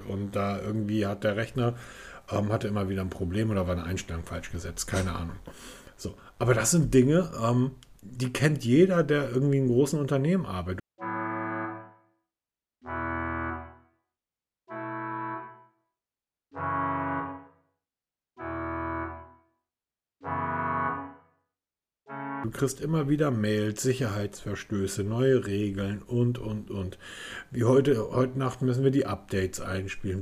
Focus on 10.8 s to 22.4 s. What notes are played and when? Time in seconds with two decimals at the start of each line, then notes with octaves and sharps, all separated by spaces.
11.00 A2 F#3 B3 E4
12.84 E2 B2 B3 E4
14.69 B2 A3 E4
16.54 F#2 C#3 E3 C#4
18.38 E2 B2 B3 E4
20.23 F#2 C#3 E3 B3
22.08 C#3 A3 C#4